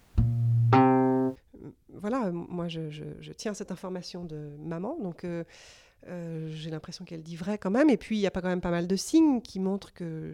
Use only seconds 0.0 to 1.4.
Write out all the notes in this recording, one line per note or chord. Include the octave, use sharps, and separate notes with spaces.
A#2
C3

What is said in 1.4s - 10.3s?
voilà, moi je, tiens cette information de maman, donc euh, j'ai l'impression qu'elle dit vrai quand même. Et puis il y a pas quand même pas mal de signes qui montrent que